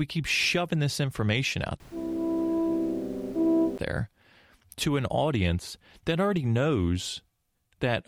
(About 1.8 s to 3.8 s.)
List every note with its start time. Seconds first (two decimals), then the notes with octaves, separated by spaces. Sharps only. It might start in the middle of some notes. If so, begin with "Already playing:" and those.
1.91 A2 G3 C4 E4
2.62 B2 G3 C4
3.32 C3 G3 B3 E4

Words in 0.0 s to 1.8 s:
we keep shoving this information out